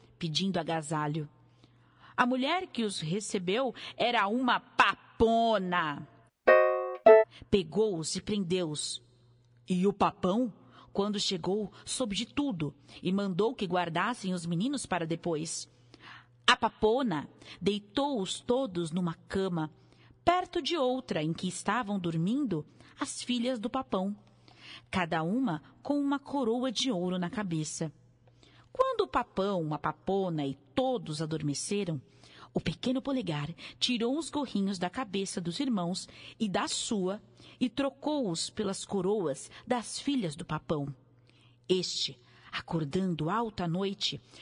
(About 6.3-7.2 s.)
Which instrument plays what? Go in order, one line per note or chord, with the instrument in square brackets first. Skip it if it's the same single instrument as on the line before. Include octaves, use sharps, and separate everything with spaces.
[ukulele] F#4 C5 D#5
A4 E5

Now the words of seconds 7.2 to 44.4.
Pegou-os e prendeu-os. E o papão, quando chegou, soube de tudo e mandou que guardassem os meninos para depois. A papona deitou-os todos numa cama, perto de outra em que estavam dormindo as filhas do papão, cada uma com uma coroa de ouro na cabeça. Quando o papão, a papona e todos adormeceram, o pequeno polegar tirou os gorrinhos da cabeça dos irmãos e da sua e trocou-os pelas coroas das filhas do papão. Este, acordando alta noite,